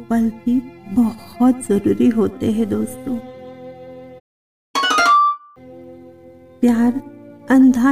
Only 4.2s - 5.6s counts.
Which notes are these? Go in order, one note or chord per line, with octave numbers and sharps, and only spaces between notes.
C#6
F#5
D#6
F5
D6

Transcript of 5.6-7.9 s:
प्यार अंधा